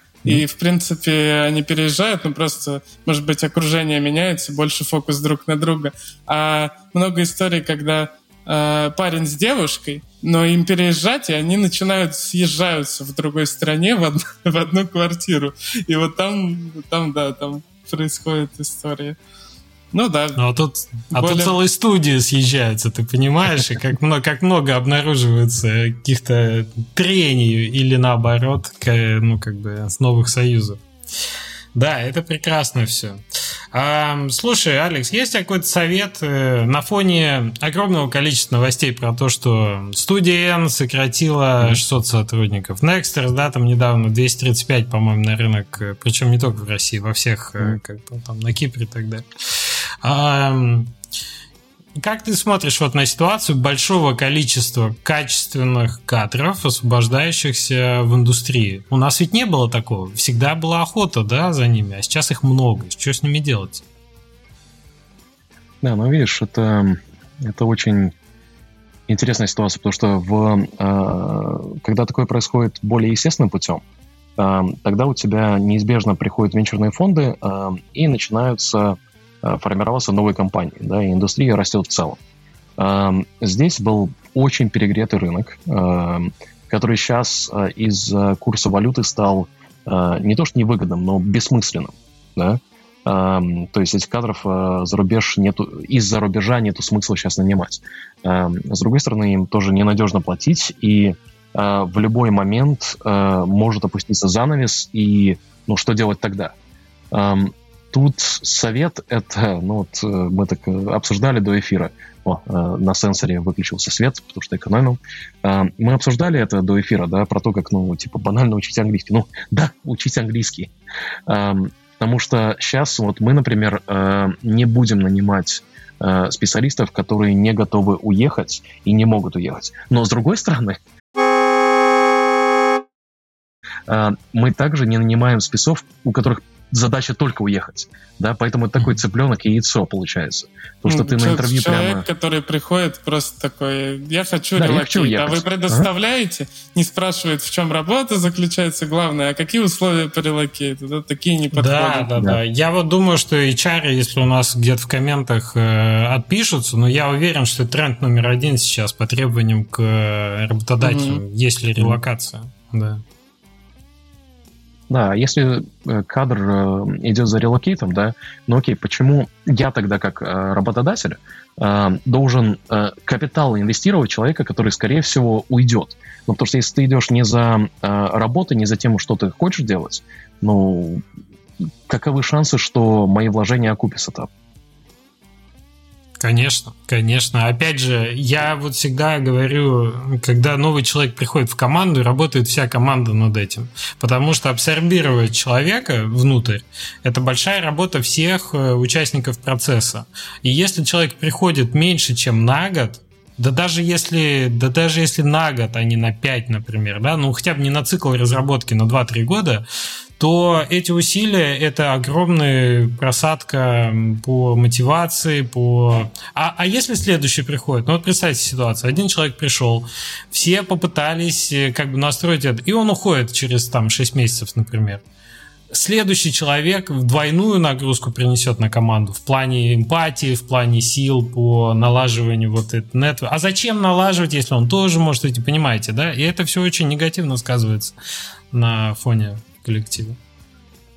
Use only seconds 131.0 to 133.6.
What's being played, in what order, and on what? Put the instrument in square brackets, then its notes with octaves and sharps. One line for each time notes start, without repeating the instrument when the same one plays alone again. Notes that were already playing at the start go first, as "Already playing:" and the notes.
[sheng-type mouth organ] C4 G#4 C#6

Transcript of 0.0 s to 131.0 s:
и, в принципе, они переезжают, ну, просто, может быть, окружение меняется, больше фокус друг на друга. А много историй, когда э, парень с девушкой, но им переезжать, и они начинают съезжаются в другой стране в одну, в одну квартиру. И вот там, там, да, там происходит история. Ну да. Ну, а тут, более... а тут целые студии съезжаются, ты понимаешь, и как много, как много обнаруживается каких-то трений или наоборот, ну, как бы, с новых союзов. Да, это прекрасно все. А, слушай, Алекс, есть какой-то совет э, на фоне огромного количества новостей про то, что студия N сократила 600 сотрудников, Nexters, да, там недавно 235, по-моему, на рынок, э, причем не только в России, во всех, э, как бы, там, на Кипре и так далее. А, как ты смотришь вот на ситуацию большого количества качественных кадров, освобождающихся в индустрии? У нас ведь не было такого. Всегда была охота, да, за ними, а сейчас их много. Что с ними делать? Да, ну видишь, это, это очень интересная ситуация, потому что в, э, когда такое происходит более естественным путем, э, тогда у тебя неизбежно приходят венчурные фонды э, и начинаются формироваться новые компании, да, и индустрия растет в целом. Эм, здесь был очень перегретый рынок, эм, который сейчас э, из курса валюты стал э, не то что невыгодным, но бессмысленным. Да? Эм, то есть этих кадров за рубеж нету, из-за рубежа нету смысла сейчас нанимать. С другой стороны, им тоже ненадежно платить, и в любой момент может опуститься занавес, и ну что делать тогда? Тут совет это, ну вот э, мы так э, обсуждали до эфира. О, э, на сенсоре выключился свет, потому что экономил. Мы обсуждали это до эфира, да, про то, как, ну, типа, банально учить английский. Ну, да, учить английский. Потому что сейчас вот мы, например, не будем нанимать специалистов, которые не готовы уехать и не могут уехать. Но с другой стороны,